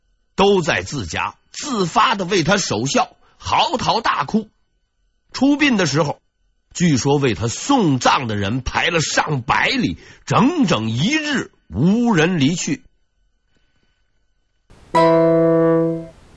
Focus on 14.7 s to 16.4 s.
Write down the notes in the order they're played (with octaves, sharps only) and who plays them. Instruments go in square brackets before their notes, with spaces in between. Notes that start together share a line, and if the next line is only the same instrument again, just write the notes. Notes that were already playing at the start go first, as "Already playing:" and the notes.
[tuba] E3 [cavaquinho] C5 E5 B5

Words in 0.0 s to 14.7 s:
都在自家自发的为他守孝，嚎啕大哭。出殡的时候。据说为他送葬的人排了上百里，整整一日无人离去。